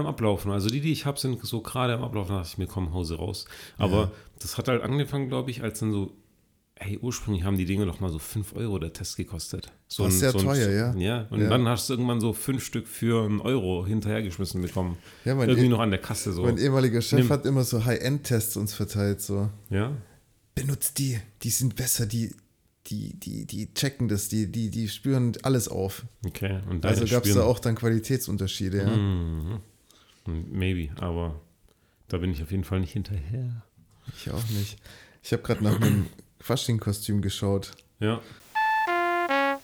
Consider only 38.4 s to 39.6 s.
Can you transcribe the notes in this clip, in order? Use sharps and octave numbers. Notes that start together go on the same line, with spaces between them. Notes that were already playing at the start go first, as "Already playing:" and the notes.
A5
F4
C#4